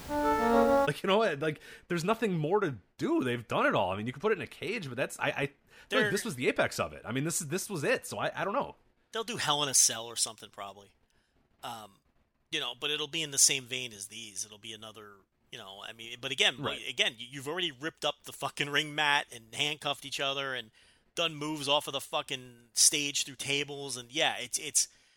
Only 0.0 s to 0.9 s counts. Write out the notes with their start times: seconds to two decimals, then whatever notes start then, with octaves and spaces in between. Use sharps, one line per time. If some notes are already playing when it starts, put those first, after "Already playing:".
0.09 D4
0.24 A4
0.38 A#3
0.52 C#4
0.67 C#4